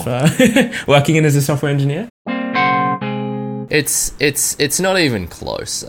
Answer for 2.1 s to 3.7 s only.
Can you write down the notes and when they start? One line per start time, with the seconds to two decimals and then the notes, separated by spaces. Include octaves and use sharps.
2.26 G3 A#3 C4
2.53 B1 C#3 A#3 C5 F#5
3.01 C3 G#3 C4 G#4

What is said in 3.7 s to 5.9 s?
It's it's it's not even close.